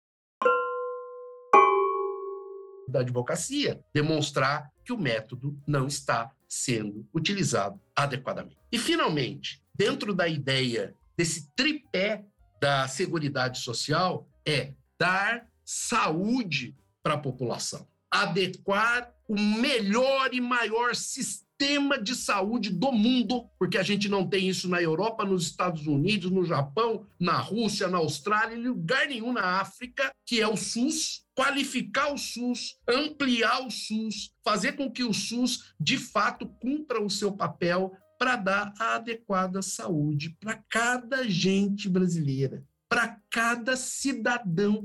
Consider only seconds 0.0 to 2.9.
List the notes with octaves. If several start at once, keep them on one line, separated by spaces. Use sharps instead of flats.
B4 C6
F#4 G4 A4 G#5 C#6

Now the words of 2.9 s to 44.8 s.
da advocacia, demonstrar que o método não está sendo utilizado adequadamente. E, finalmente, dentro da ideia desse tripé da Seguridade Social é dar saúde para a população, adequar o melhor e maior sistema de saúde do mundo, porque a gente não tem isso na Europa, nos Estados Unidos, no Japão, na Rússia, na Austrália, em lugar nenhum na África, que é o SUS, qualificar o SUS, ampliar o SUS, fazer com que o SUS de fato cumpra o seu papel para dar a adequada saúde para cada gente brasileira, para cada cidadão,